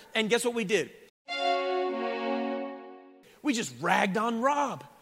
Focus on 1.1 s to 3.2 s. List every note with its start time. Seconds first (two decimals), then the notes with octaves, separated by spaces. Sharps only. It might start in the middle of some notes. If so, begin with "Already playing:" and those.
1.30 C#4 F#4 F5
1.90 A#3 C#4 F#4